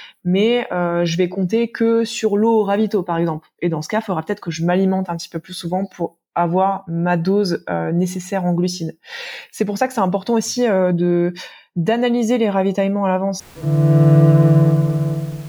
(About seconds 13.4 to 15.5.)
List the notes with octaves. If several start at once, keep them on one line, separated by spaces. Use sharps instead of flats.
D3 E3